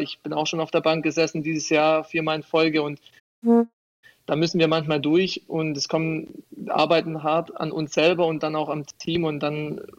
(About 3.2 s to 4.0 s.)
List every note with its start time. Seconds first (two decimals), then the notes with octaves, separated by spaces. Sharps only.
3.44 A#3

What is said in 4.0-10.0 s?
da müssen wir manchmal durch und es kommen, arbeiten hart an uns selber und dann auch am Team und dann